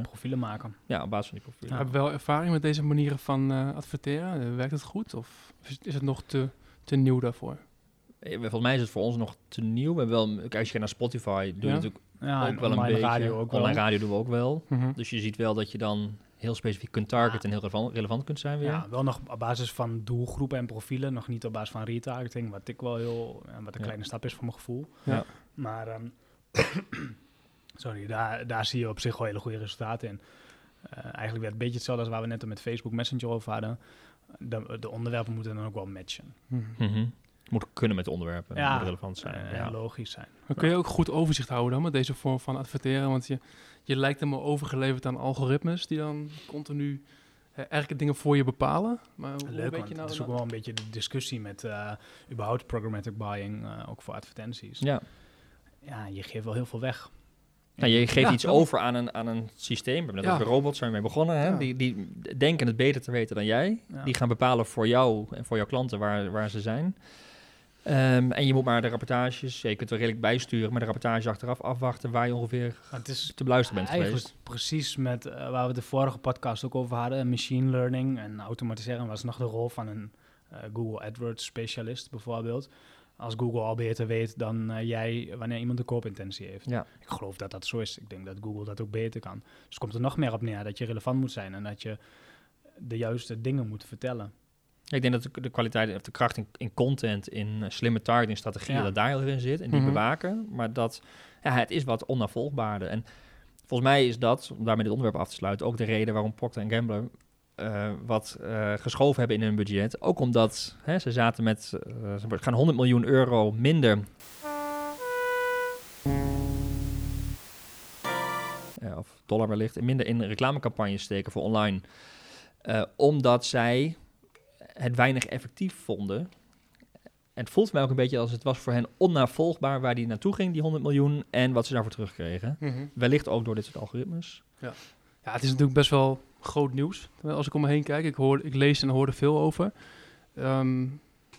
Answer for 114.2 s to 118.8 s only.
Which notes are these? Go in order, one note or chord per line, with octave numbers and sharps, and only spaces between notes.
D4
B4
D1 C#3
C2 F3 A#4 D5 B5 D6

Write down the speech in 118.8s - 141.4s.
of dollar wellicht, minder in reclamecampagnes steken voor online. Omdat zij het weinig effectief vonden. En het voelt mij ook een beetje als het was voor hen onnavolgbaar waar die naartoe ging, die 100 miljoen, en wat ze daarvoor terugkregen. Mhm. Wellicht ook door dit soort algoritmes. Ja, het is natuurlijk best wel groot nieuws. Als ik om me heen kijk, ik, hoor, ik lees en hoor er veel over. Ehm, ik